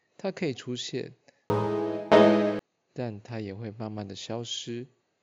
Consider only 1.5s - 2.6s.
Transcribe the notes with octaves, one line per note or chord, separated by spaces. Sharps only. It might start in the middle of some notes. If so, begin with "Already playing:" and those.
Already playing: A2 E3 G#3 D#4
A2 E3 G#3 D#4